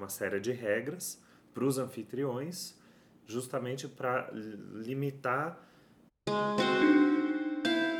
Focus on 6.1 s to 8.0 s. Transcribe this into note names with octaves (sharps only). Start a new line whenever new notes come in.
G#3
C4 F#4 C5
D4 D#4
E4 F5 G6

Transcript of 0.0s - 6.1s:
uma série de regras para os anfitriões, justamente para limitar